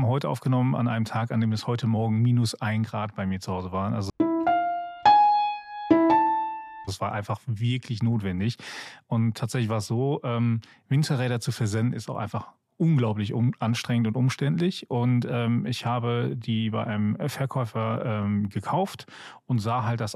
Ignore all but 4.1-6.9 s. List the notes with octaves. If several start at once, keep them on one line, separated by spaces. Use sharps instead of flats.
E4
F5
G#5
E4
A5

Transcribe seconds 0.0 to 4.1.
heute aufgenommen an einem Tag, an dem es heute Morgen minus ein Grad bei mir zu Hause waren. Also